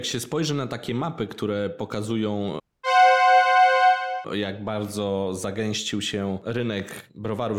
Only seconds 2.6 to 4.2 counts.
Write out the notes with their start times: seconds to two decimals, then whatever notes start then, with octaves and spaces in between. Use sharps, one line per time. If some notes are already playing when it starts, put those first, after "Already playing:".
2.83 C5 F#5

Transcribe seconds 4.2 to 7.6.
jak bardzo zagęścił się rynek browarów